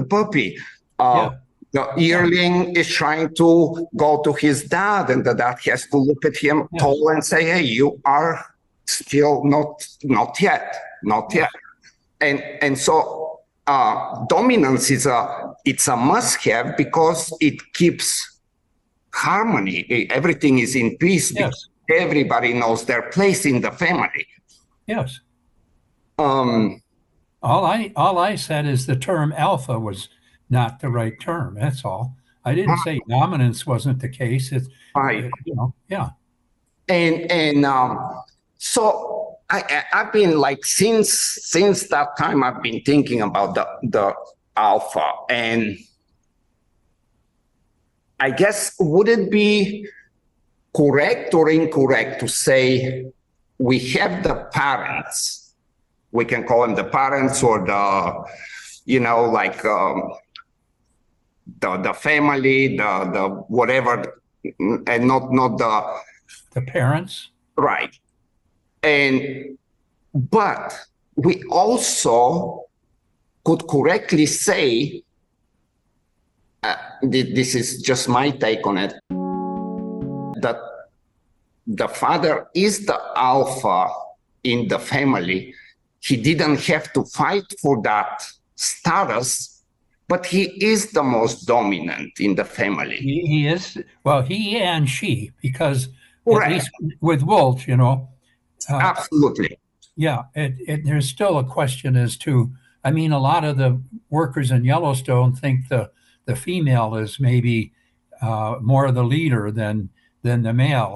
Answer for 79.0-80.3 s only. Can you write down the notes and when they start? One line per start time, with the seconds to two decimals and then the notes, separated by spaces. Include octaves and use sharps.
79.10 F#3 C#4
79.33 A3
79.56 A3
79.78 A3
80.01 C#3 C#4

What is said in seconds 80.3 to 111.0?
that the father is the alpha in the family. He didn't have to fight for that status, but he is the most dominant in the family. He, he is, well, he and she, because at least with Wolf, you know. Uh, Absolutely. Yeah, it, it, there's still a question as to, I mean, a lot of the workers in Yellowstone think the, the female is maybe uh, more the leader than than the male.